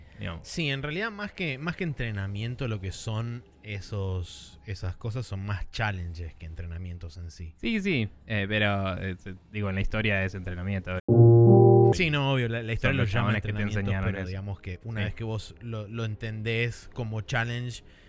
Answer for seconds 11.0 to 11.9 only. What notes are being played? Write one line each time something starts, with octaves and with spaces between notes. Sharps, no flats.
A#2
G3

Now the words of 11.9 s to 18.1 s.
Sí, no, obvio, la, la historia son lo los llama chabones que te entrenamiento, pero eso. digamos que una Sí. vez que vos lo, lo entendés como challenge,